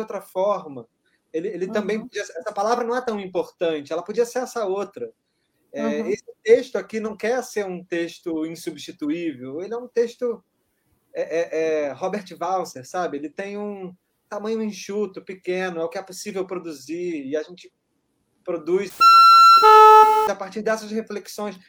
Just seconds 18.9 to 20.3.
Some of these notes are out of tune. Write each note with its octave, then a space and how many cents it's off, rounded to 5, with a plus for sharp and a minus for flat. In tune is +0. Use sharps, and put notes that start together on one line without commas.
E6 +45
A4 -30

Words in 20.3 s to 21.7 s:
a partir dessas reflexões,